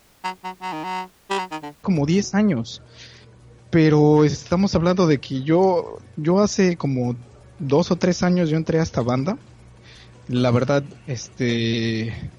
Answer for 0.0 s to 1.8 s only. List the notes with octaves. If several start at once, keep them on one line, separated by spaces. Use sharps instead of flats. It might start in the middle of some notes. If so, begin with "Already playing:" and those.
F#3
F#3
F#3
D#3
F#3
G3
F#3
D#3
D3